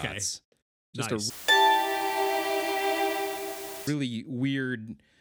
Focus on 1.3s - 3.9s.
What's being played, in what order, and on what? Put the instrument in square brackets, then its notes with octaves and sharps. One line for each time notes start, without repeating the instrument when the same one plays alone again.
[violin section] D#4 E4 G4 [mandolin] A5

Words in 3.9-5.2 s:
a really weird,